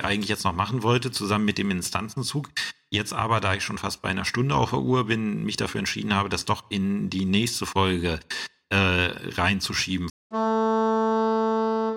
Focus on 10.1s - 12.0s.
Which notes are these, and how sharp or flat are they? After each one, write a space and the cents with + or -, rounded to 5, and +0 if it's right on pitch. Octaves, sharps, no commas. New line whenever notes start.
A3 +15